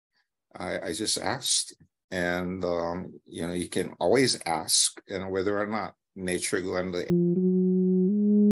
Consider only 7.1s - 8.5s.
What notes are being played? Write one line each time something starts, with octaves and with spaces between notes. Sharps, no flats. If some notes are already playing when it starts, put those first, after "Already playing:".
Already playing: F3
F#3
G#3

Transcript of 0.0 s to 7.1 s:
I, I just asked, and um, you know, you can always ask, and whether or not nature going to